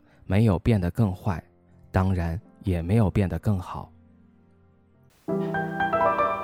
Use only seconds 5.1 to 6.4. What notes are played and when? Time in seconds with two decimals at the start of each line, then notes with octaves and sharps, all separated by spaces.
5.28 E3 G3 E4
5.54 G5 G6
5.80 G5 G6
5.93 E5 E6
6.01 B5
6.05 D5 D6
6.18 D5 D6